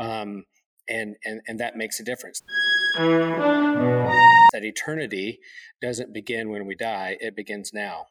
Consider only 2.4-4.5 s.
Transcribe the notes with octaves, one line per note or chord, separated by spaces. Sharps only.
G#6
E3
D4
B2
A#5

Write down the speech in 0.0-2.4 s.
Um, and, and and that makes a difference.